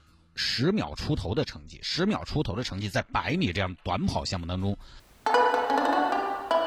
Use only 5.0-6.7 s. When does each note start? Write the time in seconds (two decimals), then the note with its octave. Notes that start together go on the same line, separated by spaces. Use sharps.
5.26 A4
5.34 B4
5.54 A4
5.70 C#4
5.78 D4
5.85 E4
5.93 F#4
6.12 G4
6.51 E4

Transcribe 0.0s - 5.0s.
十秒出头的成绩，十秒出头的成绩在百米这样短跑项目当中。